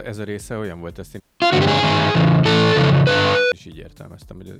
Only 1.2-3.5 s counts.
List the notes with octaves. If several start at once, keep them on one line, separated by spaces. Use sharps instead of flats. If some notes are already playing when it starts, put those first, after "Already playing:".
F4
G2 D3 F#4
G4
G#4
G2 D#3
E2 C#3 E3
A2 E3 A4
F2 C#3 E3
G2 D3 B4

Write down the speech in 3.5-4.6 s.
is így értelmeztem, hogy